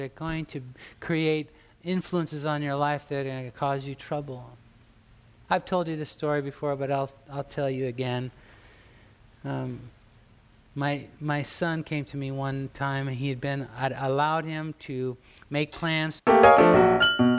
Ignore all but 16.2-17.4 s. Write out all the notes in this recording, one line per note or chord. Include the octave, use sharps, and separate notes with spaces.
A3 A#3 G4
A#4 C#5 D#5 F5 G#5
F3 A3 D4
A#1 F#3 F#4
F6 F#7
B2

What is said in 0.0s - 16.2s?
are going to create influences on your life that are going to cause you trouble. I've told you this story before, but I'll, I'll tell you again. Um, my, my son came to me one time. and He had been, I'd allowed him to make plans